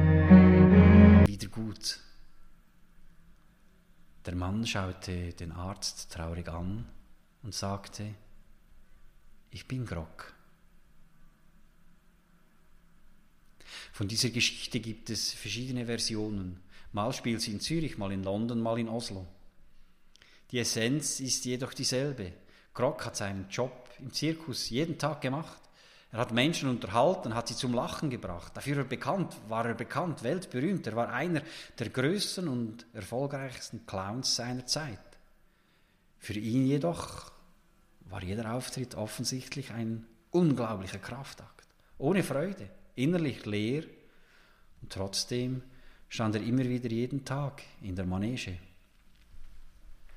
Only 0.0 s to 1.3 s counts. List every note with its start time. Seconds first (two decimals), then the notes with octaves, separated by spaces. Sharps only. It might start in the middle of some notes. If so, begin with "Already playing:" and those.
Already playing: F2 D#3
0.28 F#3
0.70 F2 D#3 F#3 G#3